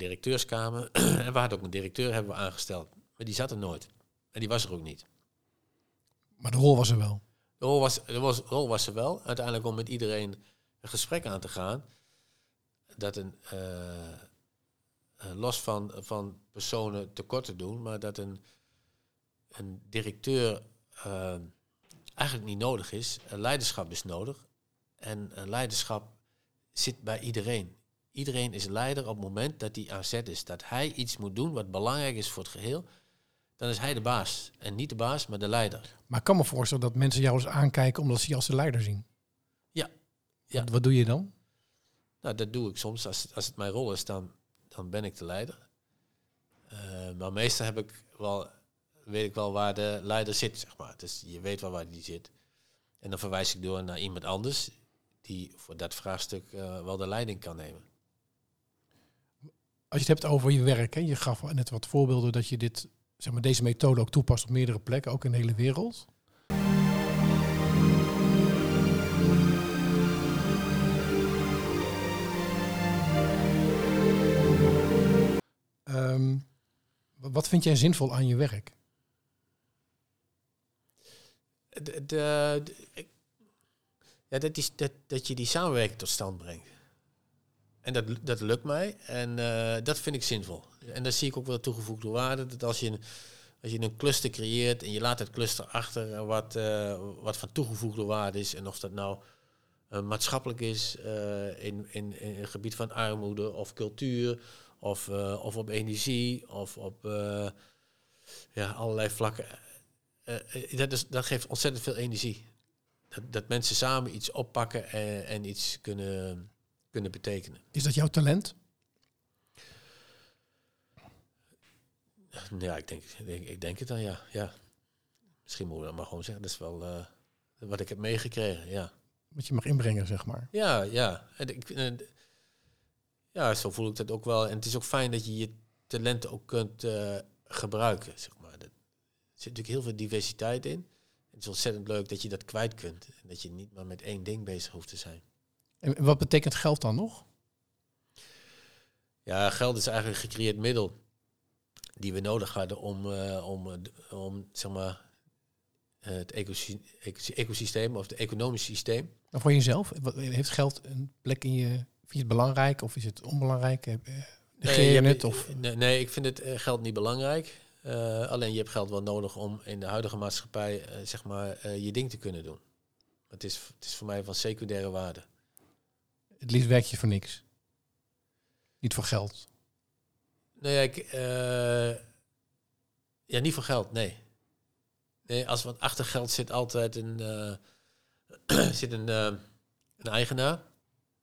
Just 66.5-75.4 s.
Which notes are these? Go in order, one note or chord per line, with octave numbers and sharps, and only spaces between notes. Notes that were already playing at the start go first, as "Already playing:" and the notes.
Already playing: D#2 D#3 G3 A5 C6
A#5 D6
F2 D#3 G3 C6 D#6
D#6 G6
D6 F6
F2 D3 F3 D6 F6
D#6 G6
D#6 G6
D6 F6
D#2 D3 G3 D#6 G6
D6 F6
C6 D#6
G2 F3 A#5 D6
A#5 D6
A5 C6
F5 A5
D#2 D#3 G3 D5 F5
A#4
A4 C5
F2 D3 G3
A#4
A#4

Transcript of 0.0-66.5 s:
directeurskamer. en we hadden ook een directeur hebben we aangesteld. Maar die zat er nooit. En die was er ook niet. Maar de rol was er wel. De rol was, de was, rol was er wel. Uiteindelijk om met iedereen een gesprek aan te gaan. Dat een, eh, eh, los van, van personen tekort te doen, maar dat een, een directeur eh, eigenlijk niet nodig is. Leiderschap is nodig. En een leiderschap zit bij iedereen. Iedereen is leider op het moment dat hij aan zet is. Dat hij iets moet doen wat belangrijk is voor het geheel. Dan is hij de baas. En niet de baas, maar de leider. Maar ik kan me voorstellen dat mensen jou eens aankijken omdat ze je als de leider zien. Ja. Ja. Wat, doe je dan? Nou, dat doe ik soms. Als, het- als het mijn rol is, dan, dan ben ik de leider. Eh, maar meestal heb ik wel, weet ik wel waar de leider zit, zeg maar. Dus je weet wel waar die zit. En dan verwijs ik door naar iemand anders die voor dat vraagstuk eh, wel de leiding kan nemen. Als je het hebt over je werk, hè, je gaf net wat voorbeelden dat je dit, zeg maar, deze methode ook toepast op meerdere plekken, ook in de hele wereld.